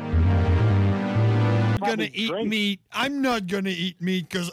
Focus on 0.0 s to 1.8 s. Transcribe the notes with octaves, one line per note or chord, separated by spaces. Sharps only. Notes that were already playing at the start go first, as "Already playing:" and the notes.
Already playing: G#2 D#3 G3 A#3
E2
F#2
F2
F2
A2
G2 A#2 G3 B3 D4
A2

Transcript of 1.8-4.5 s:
gonna eat drink. meat, I'm not gonna eat meat because